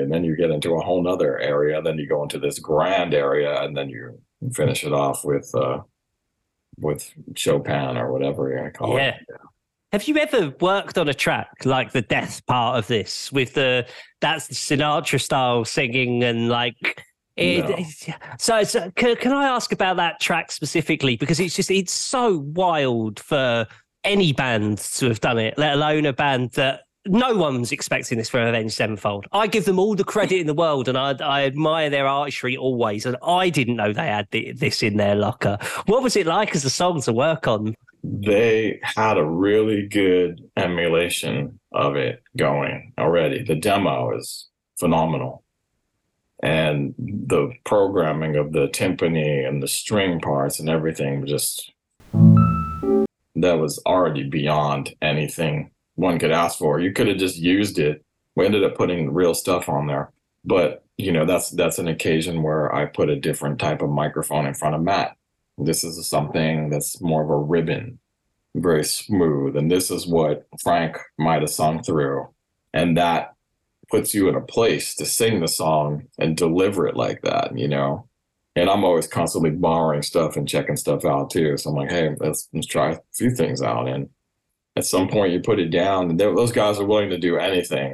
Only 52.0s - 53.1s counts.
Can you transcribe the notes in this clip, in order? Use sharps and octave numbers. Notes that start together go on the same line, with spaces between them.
A2 E3 A3
D#2 E6
A3 C#4 G4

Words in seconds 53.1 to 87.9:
that was already beyond anything one could ask for. You could have just used it. We ended up putting real stuff on there, but you know that's that's an occasion where I put a different type of microphone in front of Matt. This is something that's more of a ribbon, very smooth, and this is what Frank might have sung through, and that puts you in a place to sing the song and deliver it like that, you know. And I'm always constantly borrowing stuff and checking stuff out too. So I'm like, hey, let's, let's try a few things out. And at some point, you put it down, and those guys are willing to do anything.